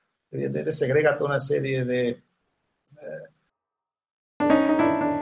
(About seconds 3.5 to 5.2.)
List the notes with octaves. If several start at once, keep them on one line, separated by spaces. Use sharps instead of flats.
D4
C#4 D#4
D#4
D4 E4
D4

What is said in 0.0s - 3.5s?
evidentemente segrega toda una serie de eh,